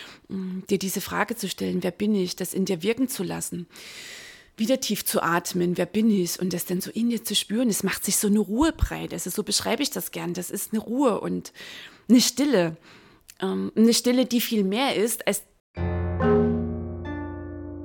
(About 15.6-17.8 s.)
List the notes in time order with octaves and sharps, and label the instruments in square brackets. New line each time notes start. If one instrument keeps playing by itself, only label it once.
[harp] B1 F2 D7
[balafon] E3 A#3 G#4
[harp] D4 A5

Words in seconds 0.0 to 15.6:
mm, dir diese Frage zu stellen, wer bin ich, das in dir wirken zu lassen, wieder tief zu atmen, wer bin ich und das dann so in dir zu spüren, es macht sich so eine Ruhe breit, also so beschreibe ich das gern, das ist eine Ruhe und eine Stille, ähm, eine Stille, die viel mehr ist als,